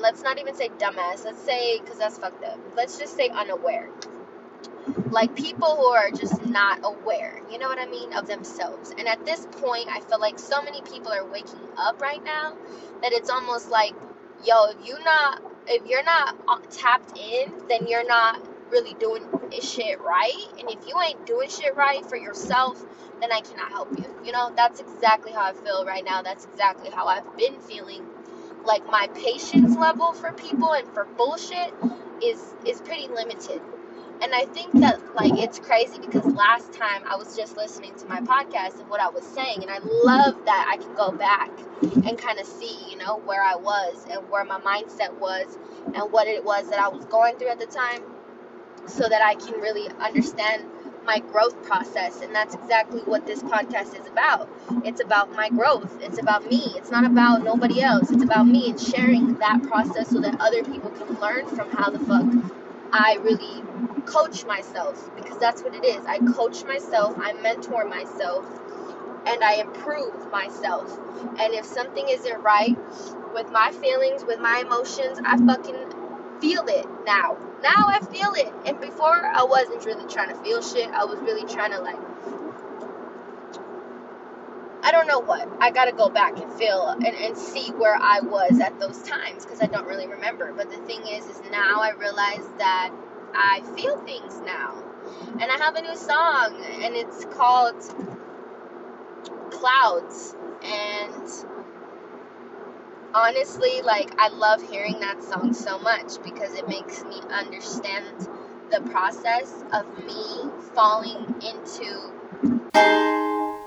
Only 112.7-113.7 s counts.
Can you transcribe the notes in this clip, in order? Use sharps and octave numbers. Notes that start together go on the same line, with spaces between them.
D#4 G#4 A5 C6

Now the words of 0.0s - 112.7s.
Let's not even say dumbass. Let's say because that's fucked up. Let's just say unaware. Like people who are just not aware, you know what I mean, of themselves. And at this point, I feel like so many people are waking up right now that it's almost like, yo, if you not if you're not uh, tapped in, then you're not really doing shit right. And if you ain't doing shit right for yourself, then I cannot help you. You know, that's exactly how I feel right now. That's exactly how I've been feeling like my patience level for people and for bullshit is is pretty limited. And I think that like it's crazy because last time I was just listening to my podcast and what I was saying, and I love that I can go back and kind of see, you know, where I was and where my mindset was and what it was that I was going through at the time, so that I can really understand my growth process. And that's exactly what this podcast is about. It's about my growth. It's about me. It's not about nobody else. It's about me and sharing that process so that other people can learn from how the fuck I really coach myself because that's what it is. I coach myself, I mentor myself, and I improve myself. And if something isn't right with my feelings, with my emotions, I fucking feel it now. Now I feel it. And before I wasn't really trying to feel shit. I was really trying to like I don't know what. I gotta go back and feel and, and see where I was at those times because I don't really remember. But the thing is, is now I realize that I feel things now. And I have a new song and it's called Clouds. And honestly, like I love hearing that song so much because it makes me understand the process of me falling into